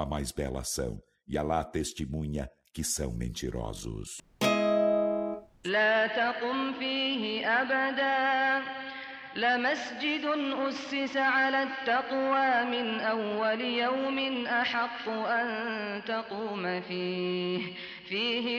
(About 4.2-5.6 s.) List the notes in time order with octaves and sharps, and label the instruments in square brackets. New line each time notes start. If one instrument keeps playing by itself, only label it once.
[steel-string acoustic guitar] G#3 E4 D#5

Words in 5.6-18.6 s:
لا تقم فيه أبدا لمسجد أسس على التقوى من أول يوم أحق أن تقوم فيه فيه